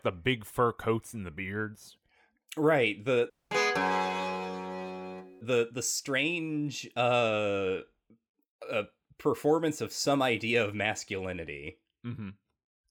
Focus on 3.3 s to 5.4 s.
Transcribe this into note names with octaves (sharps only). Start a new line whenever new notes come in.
G#3 B3
F#2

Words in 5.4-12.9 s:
the the strange uh, uh performance of some idea of masculinity. Mm-hmm.